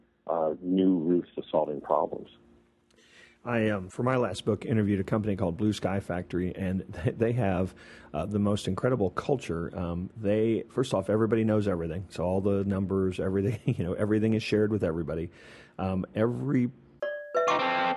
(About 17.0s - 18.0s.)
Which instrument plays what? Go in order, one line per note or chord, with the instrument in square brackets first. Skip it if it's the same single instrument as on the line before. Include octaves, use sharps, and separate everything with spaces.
[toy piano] D5
B4 E5
[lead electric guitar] D#4 F4 [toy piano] G5 C#6 D6
[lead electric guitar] C4 A4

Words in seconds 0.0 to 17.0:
uh, new routes to solving problems. I, um, for my last book, interviewed a company called Blue Sky Factory, and they have uh, the most incredible culture. Um, they, first off, everybody knows everything, so all the numbers, everything, you know, everything is shared with everybody. Um, every